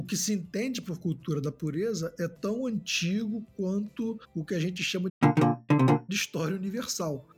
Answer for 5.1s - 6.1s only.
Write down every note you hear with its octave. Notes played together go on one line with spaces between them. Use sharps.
A#2 D3
D#3
A#2 D3
D3
C3
A#2 D3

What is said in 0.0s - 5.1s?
que se entende por cultura da pureza é tão antigo quanto o que a gente chama